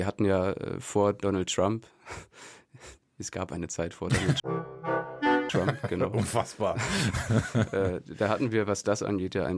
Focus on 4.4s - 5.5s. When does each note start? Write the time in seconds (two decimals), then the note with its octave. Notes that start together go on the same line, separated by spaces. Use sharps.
4.43 C2 C3 E3
4.83 C2 C3 E3
5.22 B2 B3 D4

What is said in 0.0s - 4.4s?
wir hatten ja äh, vor Donald Trump, es gab eine Zeit vor Donald